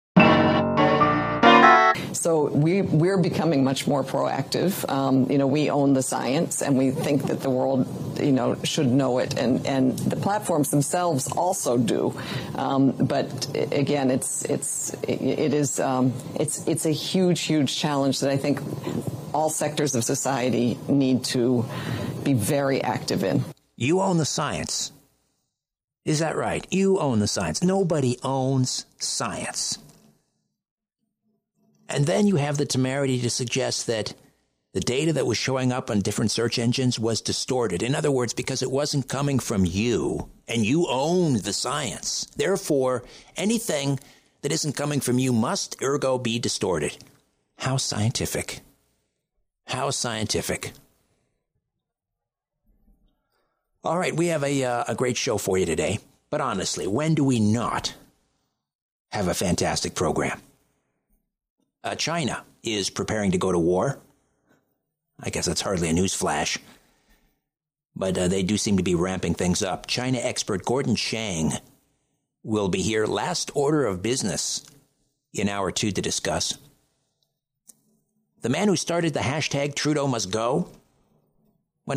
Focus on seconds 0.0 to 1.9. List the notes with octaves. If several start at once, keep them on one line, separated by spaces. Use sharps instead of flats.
F#1 G#2 D#3 E7
D3 C#5 A5 C#6
A#1 D6
D#3 A#3 B3 C#4 F4 D5 F5 A#5
F#4 A4 E5 G5 G#6 A#6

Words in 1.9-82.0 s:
So we, we're becoming much more proactive. Um, you know, we own the science and we think that the world, you know, should know it. And, and the platforms themselves also do. Um, but again, it's, it's, it is, um, it's, it's a huge, huge challenge that I think all sectors of society need to be very active in. You own the science. Is that right? You own the science. Nobody owns science. And then you have the temerity to suggest that the data that was showing up on different search engines was distorted. In other words, because it wasn't coming from you and you owned the science. Therefore, anything that isn't coming from you must ergo be distorted. How scientific. How scientific. All right, we have a, uh, a great show for you today. But honestly, when do we not have a fantastic program? Uh, China is preparing to go to war. I guess that's hardly a news flash. But uh, they do seem to be ramping things up. China expert Gordon Chang will be here last order of business in hour two to discuss. The man who started the hashtag Trudeau must go. When